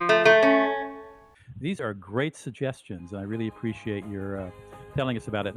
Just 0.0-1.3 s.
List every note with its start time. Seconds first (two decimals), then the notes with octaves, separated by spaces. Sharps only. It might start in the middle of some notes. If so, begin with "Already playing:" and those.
Already playing: F3
0.09 A3
0.25 A3
0.43 C#4